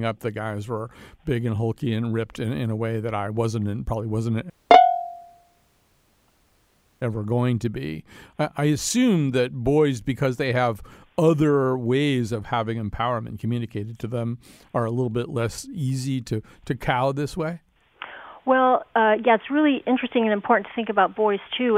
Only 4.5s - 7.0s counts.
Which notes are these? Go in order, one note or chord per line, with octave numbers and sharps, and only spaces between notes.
F5 F#5